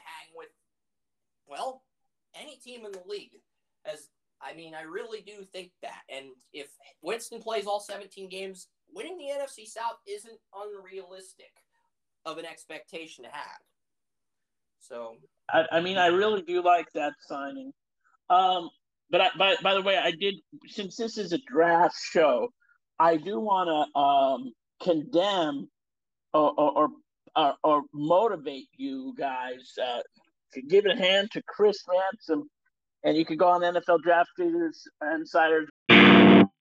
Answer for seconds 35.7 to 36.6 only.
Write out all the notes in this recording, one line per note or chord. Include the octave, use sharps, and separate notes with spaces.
G2 A#2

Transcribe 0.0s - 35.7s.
hang with, well, any team in the league. As I mean, I really do think that. And if Winston plays all 17 games, winning the NFC South isn't unrealistic of an expectation to have. So, I, I mean, I really do like that signing. Um, but I, by, by the way, I did since this is a draft show, I do want to um, condemn or or, or, or motivate you guys uh, to give a hand to Chris Ransom and you can go on NFL Draft Insiders